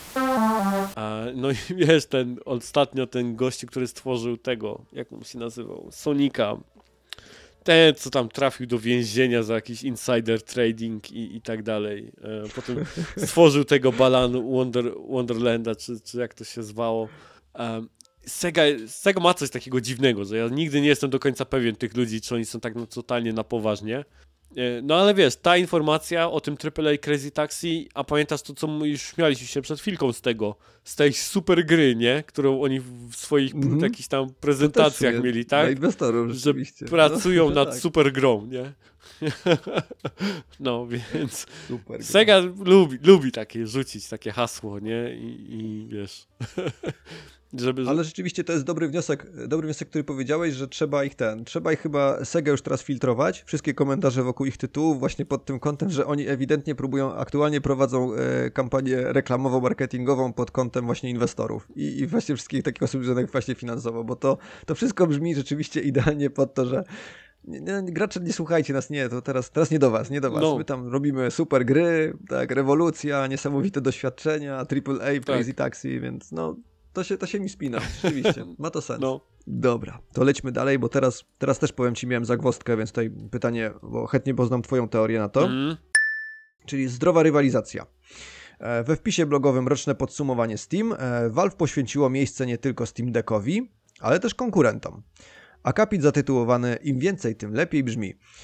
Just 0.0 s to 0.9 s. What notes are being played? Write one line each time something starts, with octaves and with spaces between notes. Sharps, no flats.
C4
A3
G3